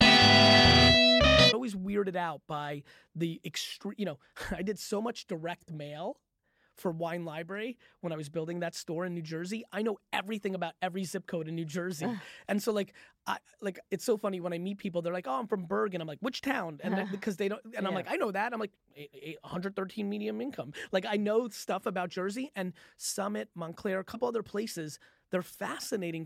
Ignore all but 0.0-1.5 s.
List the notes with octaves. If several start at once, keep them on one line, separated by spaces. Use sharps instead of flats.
A3 B3 C4 G4 E5
G#2 A3
E2 A#2 C#3
B3
C#2 C4 D5 D#5
C3 F#3 B3 B4